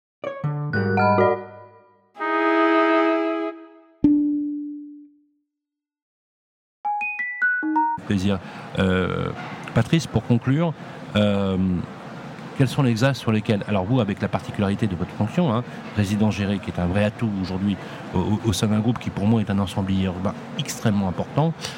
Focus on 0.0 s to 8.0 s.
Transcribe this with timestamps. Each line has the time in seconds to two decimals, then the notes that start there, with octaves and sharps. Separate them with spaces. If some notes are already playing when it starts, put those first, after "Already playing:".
0.24 C#5 D5
0.44 D3
0.73 G#2 G3 F#4 A#4 F#6
0.97 D#5 F#5 B5 F6
1.18 F#4 D5
2.21 D#4 E4 G#4
4.04 D4
6.85 G#5
7.01 D#7
7.19 B6
7.42 F#6
7.63 D#4
7.76 A#5